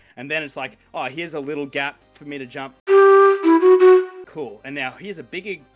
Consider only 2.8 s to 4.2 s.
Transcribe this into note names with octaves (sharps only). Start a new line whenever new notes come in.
G4
E4
F#4
F#4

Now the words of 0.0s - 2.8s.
And then it's like, oh, here's a little gap for me to jump.